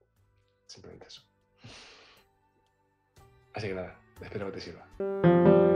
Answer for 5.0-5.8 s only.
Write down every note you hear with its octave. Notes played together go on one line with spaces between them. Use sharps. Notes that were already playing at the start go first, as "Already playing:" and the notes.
Already playing: G3
F3
G3